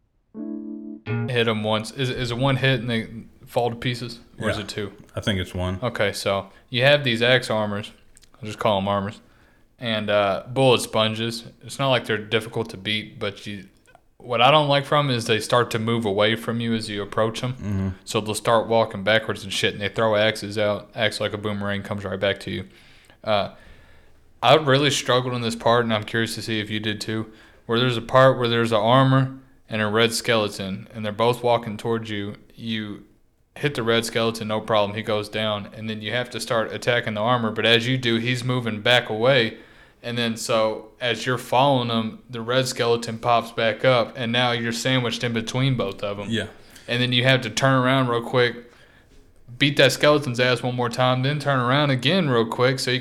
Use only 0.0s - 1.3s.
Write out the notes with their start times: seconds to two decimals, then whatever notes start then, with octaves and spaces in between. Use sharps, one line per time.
0.35 A3 D4 E4
1.07 A#2 G#4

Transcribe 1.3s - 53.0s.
Hit them once. Is is it one hit and they fall to pieces, or is it two? I think it's one. Okay, so you have these Axe armors. I'll just call them armors, and uh, bullet sponges. It's not like they're difficult to beat, but you. What I don't like from 'em is they start to move away from you as you approach them. Mm-hmm. So they'll start walking backwards and shit, and they throw axes out. Acts like a boomerang, comes right back to you. Uh, I really struggled in this part, and I'm curious to see if you did too. Where there's a part where there's an armor and a red skeleton, and they're both walking towards you. You hit the red skeleton, no problem. He goes down, and then you have to start attacking the armor. But as you do, he's moving back away, and then so as you're following him, the red skeleton pops back up, and now you're sandwiched in between both of them. Yeah. And then you have to turn around real quick, beat that skeleton's ass one more time, then turn around again real quick so you